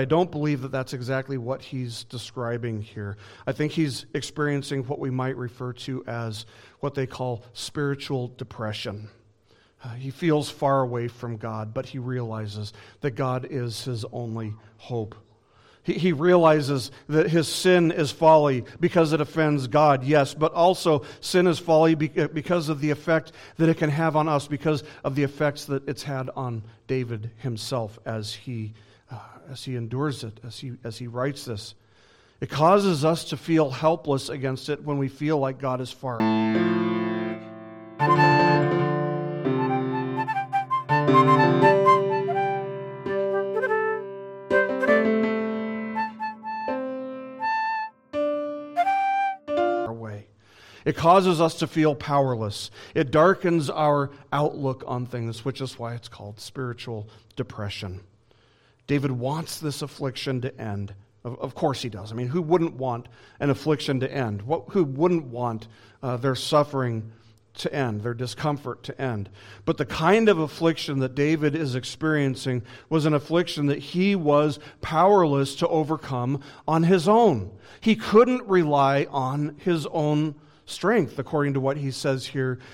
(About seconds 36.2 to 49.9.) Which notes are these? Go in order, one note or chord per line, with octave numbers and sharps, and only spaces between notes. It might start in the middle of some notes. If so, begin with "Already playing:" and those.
Already playing: A2 A5
F3
D3 A5
F3 C6
D3 A5
F3
D3
F3
D3
F3
D3
F3
D3
C3
A5
G5
A5
A5
A5
G5
G5
C6
D3 A5
C3
C6
D3 C6
A5
F3
G3 A5
C6
A5
F5
G5
G3 D5
G4
A4
C5
A4
G3 C5
C4
C5
A3 D5
A3
A3
A5
A5
A5
C4
A5
D4
F5
G5
D4
F4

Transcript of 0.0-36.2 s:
I don't believe that that's exactly what he's describing here. I think he's experiencing what we might refer to as what they call spiritual depression. Uh, he feels far away from God, but he realizes that God is his only hope. He, he realizes that his sin is folly because it offends God, yes, but also sin is folly because of the effect that it can have on us, because of the effects that it's had on David himself as he, uh, as he endures it, as he, as he writes this. It causes us to feel helpless against it when we feel like God is far